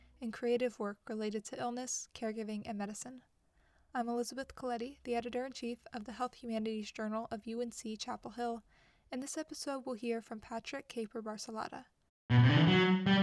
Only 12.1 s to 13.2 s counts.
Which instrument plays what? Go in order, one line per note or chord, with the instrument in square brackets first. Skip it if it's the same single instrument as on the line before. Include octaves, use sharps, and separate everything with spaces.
[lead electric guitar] B2
C3
D3
E3
F#3
G3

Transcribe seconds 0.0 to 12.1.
and creative work related to illness, caregiving, and medicine. I'm Elizabeth Coletti, the editor in chief of the Health Humanities Journal of UNC Chapel Hill, In this episode we'll hear from Patrick Caper Barcelata,